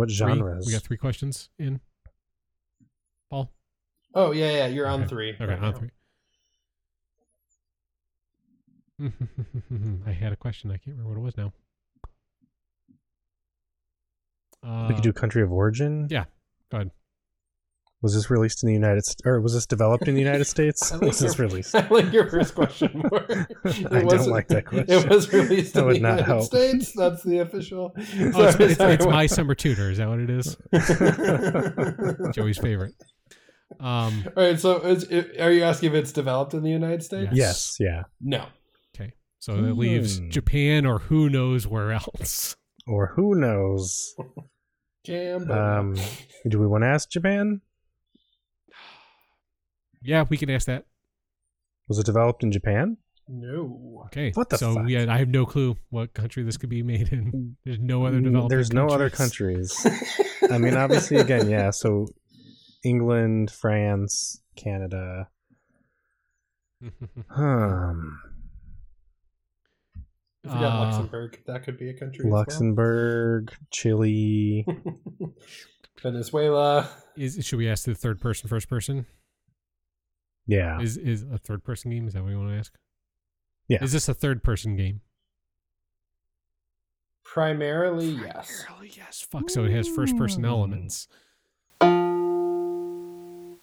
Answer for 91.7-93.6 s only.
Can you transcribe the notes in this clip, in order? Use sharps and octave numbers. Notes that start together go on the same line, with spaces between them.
F3 F4